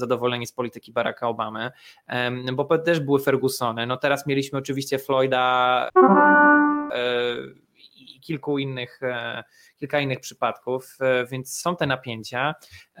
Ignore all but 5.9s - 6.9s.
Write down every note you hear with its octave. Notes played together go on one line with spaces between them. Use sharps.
F#4
C4
G3
D4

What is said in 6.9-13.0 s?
e, i kilku innych e, kilka innych przypadków, e, więc są te napięcia,